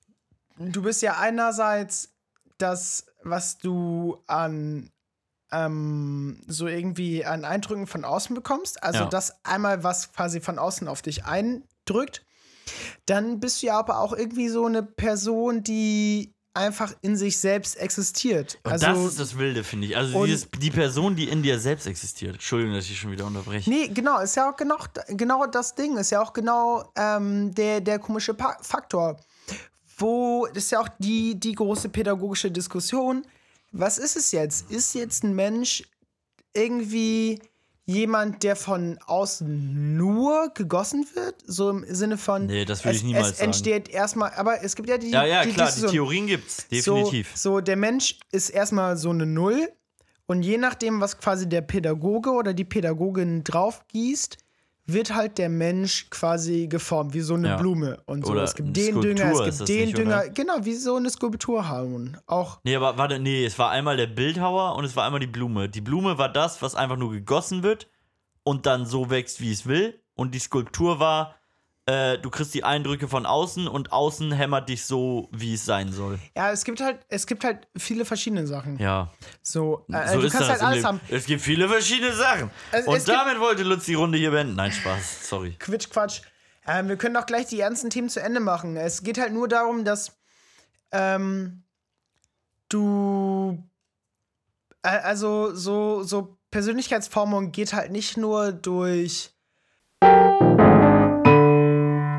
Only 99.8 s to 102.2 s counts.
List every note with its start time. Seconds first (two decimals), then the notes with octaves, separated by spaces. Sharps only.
100.02 F#3 G4 A4 A#4
100.41 A#2 D#3 F3
100.58 G#1 G#2 D3 F3 A3
100.82 D4
101.25 D3 B5 D#7